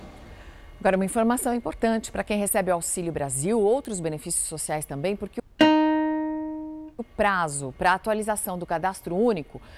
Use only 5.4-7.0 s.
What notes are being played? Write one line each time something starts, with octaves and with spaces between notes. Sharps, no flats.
D#4